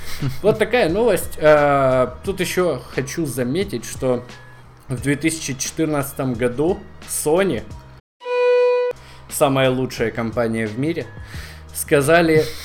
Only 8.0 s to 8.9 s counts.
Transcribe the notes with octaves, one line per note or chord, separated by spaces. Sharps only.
B4